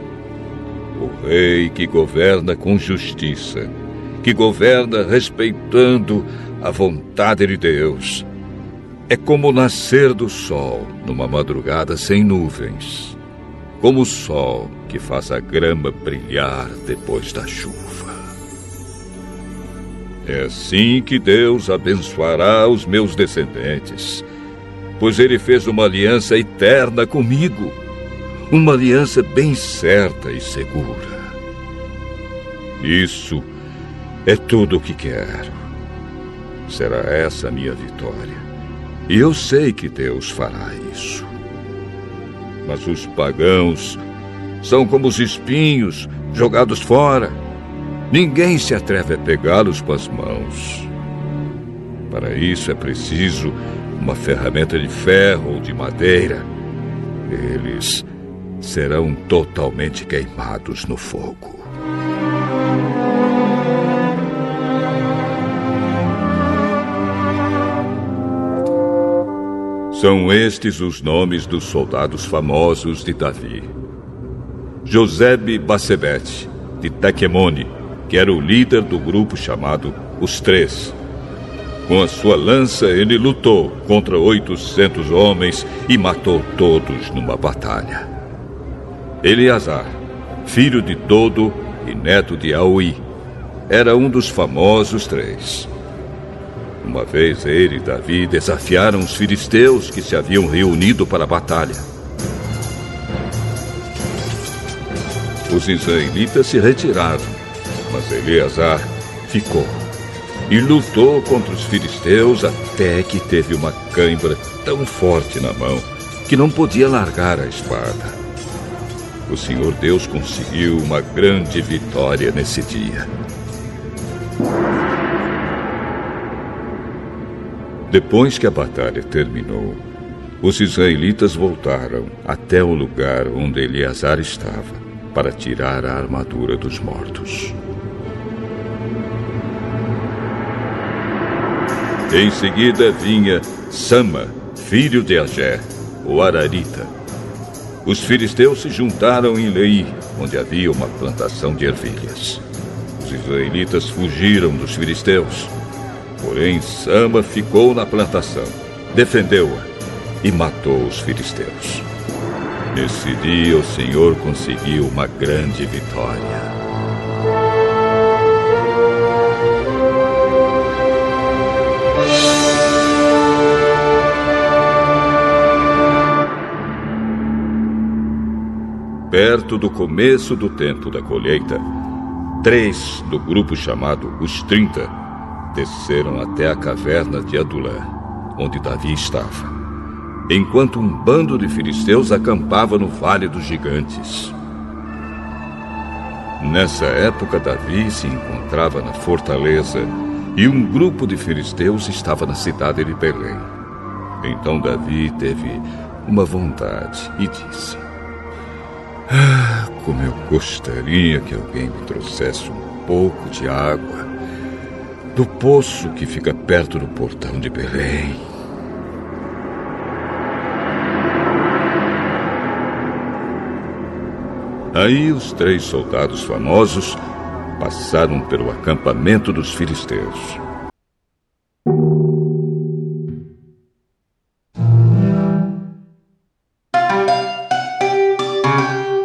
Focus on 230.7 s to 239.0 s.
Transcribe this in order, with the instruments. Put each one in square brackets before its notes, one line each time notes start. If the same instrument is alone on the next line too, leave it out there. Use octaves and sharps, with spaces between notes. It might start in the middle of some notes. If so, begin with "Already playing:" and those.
[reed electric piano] D#3 A#3 F#4 G4
[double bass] A#2 E3
E3 G3
[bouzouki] F4
G3
F5
F#5
G4
D5
C#3
G4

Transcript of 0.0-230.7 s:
O rei que governa com justiça, que governa respeitando a vontade de Deus, é como o nascer do sol numa madrugada sem nuvens como o sol que faz a grama brilhar depois da chuva. É assim que Deus abençoará os meus descendentes, pois Ele fez uma aliança eterna comigo, uma aliança bem certa e segura. Isso é tudo o que quero. Será essa a minha vitória. E eu sei que Deus fará isso. Mas os pagãos são como os espinhos jogados fora. Ninguém se atreve a pegá-los com as mãos. Para isso é preciso uma ferramenta de ferro ou de madeira. Eles serão totalmente queimados no fogo. São estes os nomes dos soldados famosos de Davi. Josebe Bassebete, de Tequemone, que era o líder do grupo chamado Os Três. Com a sua lança, ele lutou contra 800 homens e matou todos numa batalha. Eleazar, filho de Dodo e neto de Aui, era um dos famosos três. Uma vez ele e Davi desafiaram os filisteus que se haviam reunido para a batalha. Os israelitas se retiraram, mas Eleazar ficou e lutou contra os filisteus até que teve uma cãibra tão forte na mão que não podia largar a espada. O Senhor Deus conseguiu uma grande vitória nesse dia. Depois que a batalha terminou, os israelitas voltaram até o lugar onde Eleazar estava para tirar a armadura dos mortos. Em seguida vinha Sama, filho de Agé, o Ararita. Os filisteus se juntaram em Lei, onde havia uma plantação de ervilhas. Os israelitas fugiram dos filisteus. Porém, Sama ficou na plantação, defendeu-a e matou os filisteus. Nesse dia, o Senhor conseguiu uma grande vitória. perto do começo do tempo da colheita, três do grupo chamado Os Trinta desceram até a caverna de Adulã, onde Davi estava, enquanto um bando de filisteus acampava no Vale dos Gigantes. Nessa época, Davi se encontrava na fortaleza e um grupo de filisteus estava na cidade de Belém. Então Davi teve uma vontade e disse: ah, como eu gostaria que alguém me trouxesse um pouco de água do poço que fica perto do portão de Belém. Aí os três soldados famosos passaram pelo acampamento dos filisteus,